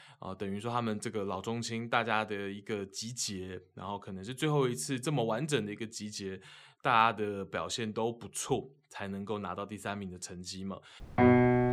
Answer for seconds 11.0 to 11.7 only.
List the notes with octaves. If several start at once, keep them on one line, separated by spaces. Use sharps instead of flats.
B2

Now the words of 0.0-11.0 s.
啊、等于说他们这个老中青大家的一个集结，然后可能是最后一次这么完整的一个集结，大家的表现都不错，才能够拿到第三名的成绩嘛。